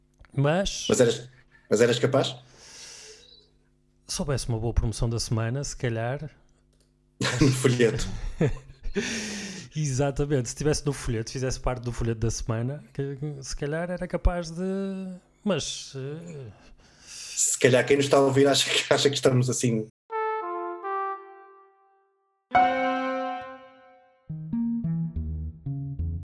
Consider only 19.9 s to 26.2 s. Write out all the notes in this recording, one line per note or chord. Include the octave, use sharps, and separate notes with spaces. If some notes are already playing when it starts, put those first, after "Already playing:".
A4
F4
G4
C4 F#5
D#3
A#3
E3
D#2
C#3
E2